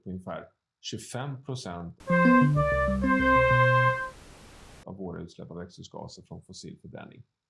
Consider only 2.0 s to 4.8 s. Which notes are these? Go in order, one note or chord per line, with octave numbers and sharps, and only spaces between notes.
F3 C5
B3
D3
C2 D5
C2
G3
C4 C5
C2
B2
B2